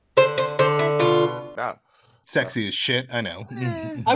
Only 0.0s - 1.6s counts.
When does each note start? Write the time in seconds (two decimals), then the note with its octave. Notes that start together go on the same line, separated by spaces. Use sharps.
0.17 D3 C5
0.38 C5
0.59 D3 C5
0.79 E4
0.99 B2 F4